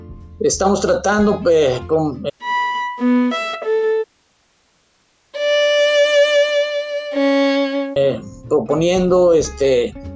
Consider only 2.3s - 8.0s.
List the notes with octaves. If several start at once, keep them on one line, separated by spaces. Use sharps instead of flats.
B5
B3
E5
A4
D5
C#4